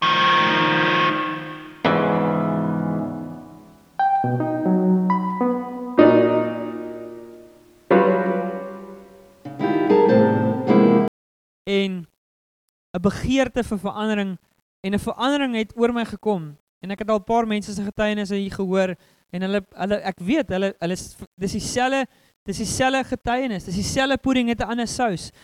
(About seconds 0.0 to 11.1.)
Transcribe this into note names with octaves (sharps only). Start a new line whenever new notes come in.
D#3 F3
E2 G#2 C#3 E3 F3
G5
B2
D#4
F#3
B5
B3
A#2 D#4 F#4 D5
F#3 G3 C#4 F4 F#4 B4
C#3
D#3 E4 F4 G4
G3 G#4 A#4 A5
E2 A2 C3 C5 A5
E2 C3 F3 G#3 A#3 E4